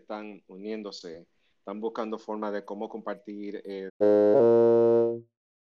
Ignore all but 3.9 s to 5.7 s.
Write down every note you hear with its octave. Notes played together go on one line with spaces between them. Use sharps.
G#2
C#3
A#2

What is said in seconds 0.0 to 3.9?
están uniéndose están buscando formas de cómo compartir eh,